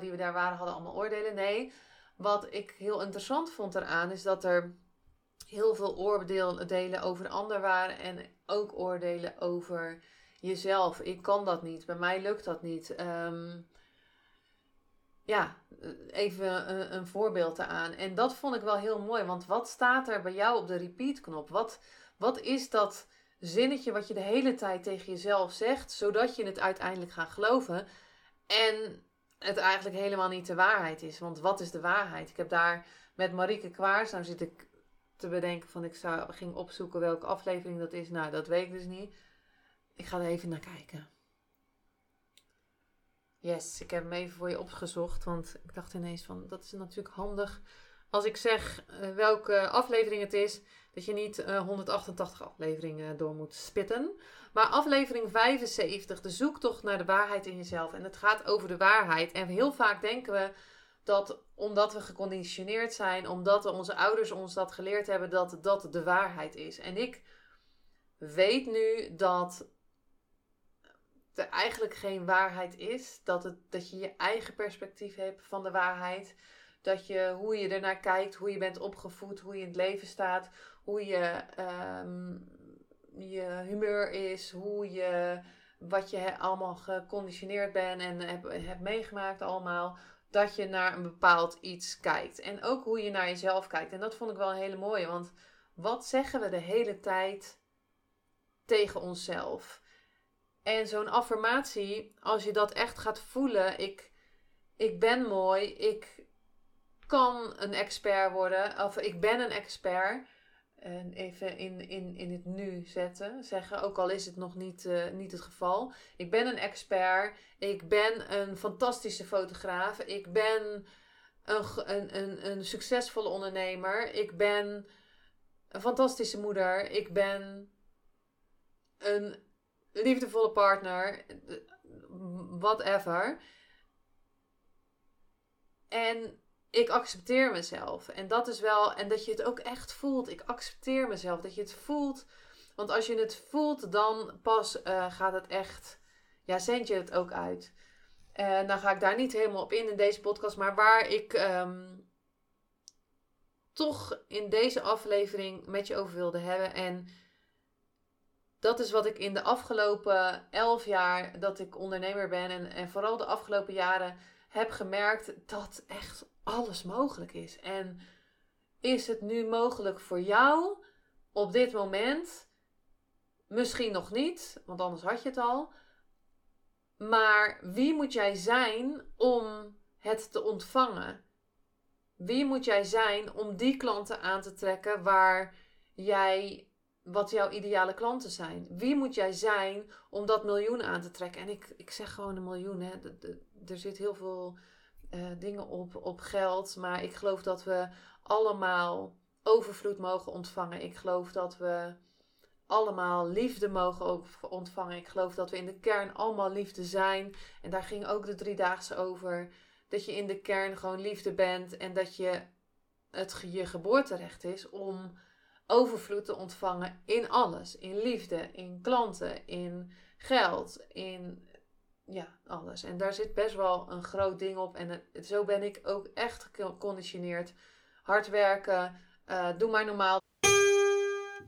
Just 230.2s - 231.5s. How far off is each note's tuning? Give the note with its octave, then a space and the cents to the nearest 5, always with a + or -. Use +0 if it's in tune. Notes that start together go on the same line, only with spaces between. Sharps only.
G4 +40